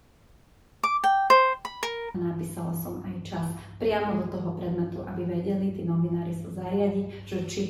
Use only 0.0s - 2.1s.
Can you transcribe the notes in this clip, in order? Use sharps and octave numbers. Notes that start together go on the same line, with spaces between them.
D6
G5
C5
B5
A#4